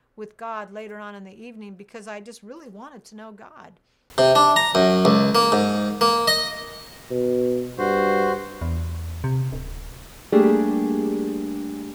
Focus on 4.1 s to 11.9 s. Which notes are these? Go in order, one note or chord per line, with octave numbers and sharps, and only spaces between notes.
C3
D4
A#5
F#2
C#2
A#3
G#2
A#3
D#5
B2
G2 F#4 C5
E2
C3
D1
G3 A3 A#3 D4 G4 G#4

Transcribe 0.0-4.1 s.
with God later on in the evening because I just really wanted to know God.